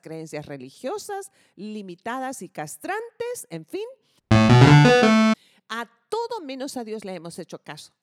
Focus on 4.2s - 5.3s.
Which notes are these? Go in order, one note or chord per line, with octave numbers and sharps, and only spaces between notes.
A2
B2
C#3
D3
B3
A3